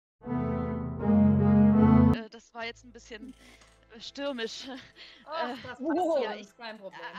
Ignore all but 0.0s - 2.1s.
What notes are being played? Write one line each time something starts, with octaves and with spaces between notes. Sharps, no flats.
E2 C3 A3 B3
F#2 C#3 G#3 A#3
G#3 A#3
F2 C#3 A3 B3